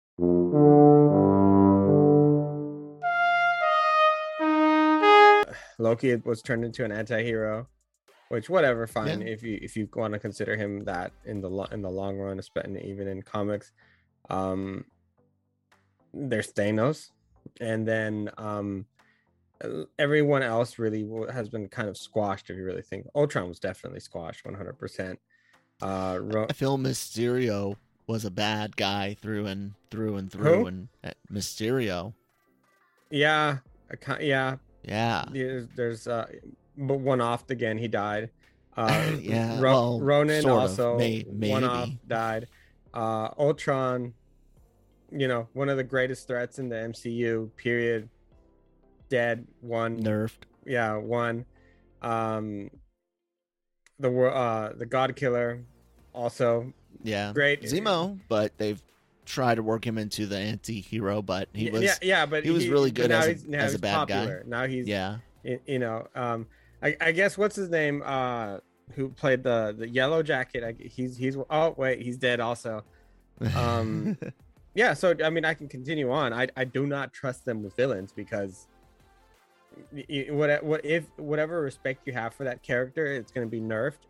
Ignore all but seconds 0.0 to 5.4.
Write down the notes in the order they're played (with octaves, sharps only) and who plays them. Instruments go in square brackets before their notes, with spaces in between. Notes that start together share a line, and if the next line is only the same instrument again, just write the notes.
[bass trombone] F2
D3
G2
D3
[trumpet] F5
D#5
D#4
G#4